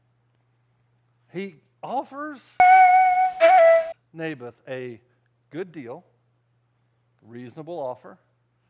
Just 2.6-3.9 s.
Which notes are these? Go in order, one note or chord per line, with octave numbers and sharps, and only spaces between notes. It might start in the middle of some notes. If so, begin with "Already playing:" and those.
Already playing: F#5
E5
F#5
E5